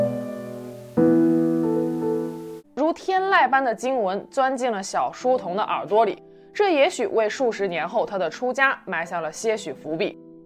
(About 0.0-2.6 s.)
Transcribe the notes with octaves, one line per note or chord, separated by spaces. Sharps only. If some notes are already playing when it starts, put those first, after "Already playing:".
Already playing: B2 G#3 B3 D5
E3 B3
A4
B4
A4